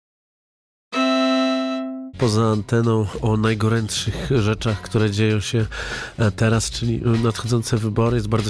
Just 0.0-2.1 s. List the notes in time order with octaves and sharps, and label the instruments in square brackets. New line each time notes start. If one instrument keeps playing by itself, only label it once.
[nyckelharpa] C4 E5